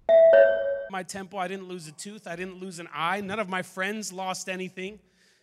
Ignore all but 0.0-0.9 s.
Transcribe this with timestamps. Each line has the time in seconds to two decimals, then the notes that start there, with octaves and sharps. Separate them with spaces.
0.09 E5
0.33 C#5